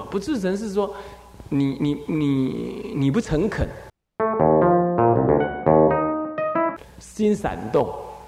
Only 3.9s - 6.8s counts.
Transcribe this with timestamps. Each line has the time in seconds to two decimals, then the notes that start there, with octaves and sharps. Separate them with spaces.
4.20 A3
4.40 D#2
4.62 F3
4.98 A#2
5.16 C2
5.29 D2
5.40 F#5
5.66 D#2
5.91 D#4
6.38 D#5
6.55 E4